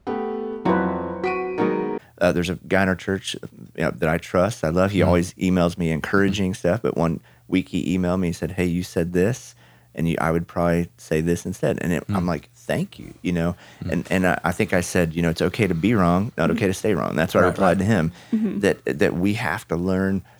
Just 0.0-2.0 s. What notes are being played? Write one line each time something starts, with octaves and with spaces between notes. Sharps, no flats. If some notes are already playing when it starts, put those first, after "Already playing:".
A3 B3 G4
F2 F#3 C4 E4 F4 B4
F#4 B6 D7 D#7
D#3 F#3 G#3 B3 A#4 D#5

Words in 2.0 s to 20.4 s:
uh, there's a guy in our church uh, you know, that I trust. I love. He mm-hmm. always emails me encouraging stuff. But one week he emailed me and said, "Hey, you said this." and you, I would probably say this instead. And it, I'm mm. like, thank you, you know. Hmm. And and I, I think I said, you know, it's okay to be wrong, not okay to hmm. stay wrong. That's what I replied to him. Mm-hmm. That that we have to learn